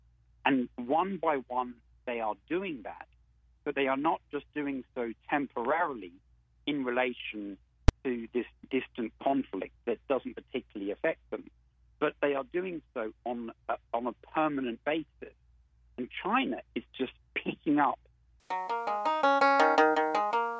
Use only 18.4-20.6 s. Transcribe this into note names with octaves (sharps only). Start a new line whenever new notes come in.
F#3
A#3
G#3
D#4
C#4
C#4
D#3
D#3
D#3
G#3
A#3